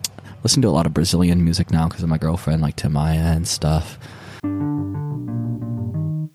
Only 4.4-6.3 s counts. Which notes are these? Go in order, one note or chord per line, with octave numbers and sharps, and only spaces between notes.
G2 D4
D3
G2
D3
B1
A#2
B1
A#2
G2
D#3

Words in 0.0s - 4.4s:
listen to a lot of Brazilian music now because of my girlfriend, like Tim Maia and stuff.